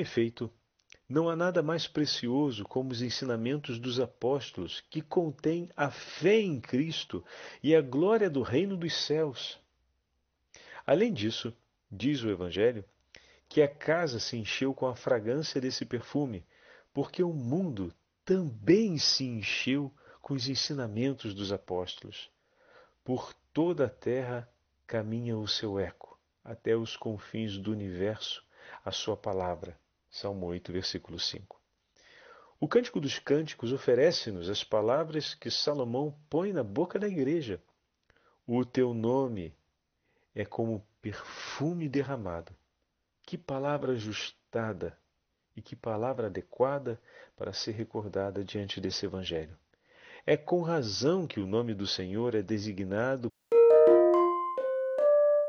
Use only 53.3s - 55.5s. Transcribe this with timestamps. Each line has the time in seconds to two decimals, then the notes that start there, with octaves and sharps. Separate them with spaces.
53.52 A#4
53.70 D#5
53.87 F4
54.14 C6
54.58 C5
54.98 D5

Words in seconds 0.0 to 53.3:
efeito, não há nada mais precioso como os ensinamentos dos apóstolos, que contêm a fé em Cristo e a glória do reino dos céus. Além disso, diz o Evangelho, que a casa se encheu com a fragrância desse perfume, porque o mundo também se encheu com os ensinamentos dos apóstolos. Por toda a terra caminha o seu eco, até os confins do universo, a sua palavra. Salmo 8, versículo 5. O Cântico dos Cânticos oferece-nos as palavras que Salomão põe na boca da igreja. O teu nome é como perfume derramado. Que palavra ajustada e que palavra adequada para ser recordada diante desse Evangelho. É com razão que o nome do Senhor é designado